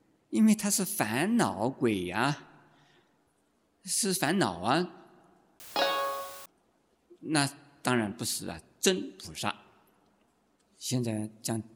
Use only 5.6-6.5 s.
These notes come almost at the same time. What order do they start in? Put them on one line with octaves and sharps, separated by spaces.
G#4 C#5 F#5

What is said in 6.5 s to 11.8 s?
那当然不是啊，真菩萨。现在讲